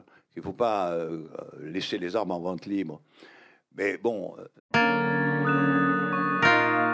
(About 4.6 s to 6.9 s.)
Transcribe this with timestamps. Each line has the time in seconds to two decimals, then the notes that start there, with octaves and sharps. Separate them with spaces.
4.74 D3 F#3 A#3 C#4 G#6 A6
5.45 D#6 F#6 E7
6.13 C#6
6.42 A#2 D#4 F4 A#4 F5 G6 A6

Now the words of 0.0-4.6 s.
qu'il faut pas laisser les armes en vente libre. Mais bon,